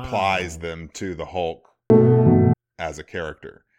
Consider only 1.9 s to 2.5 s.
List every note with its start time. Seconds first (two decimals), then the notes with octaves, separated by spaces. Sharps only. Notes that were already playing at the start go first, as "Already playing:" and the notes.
Already playing: B2 A3
2.26 B2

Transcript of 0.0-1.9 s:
applies them to the Hulk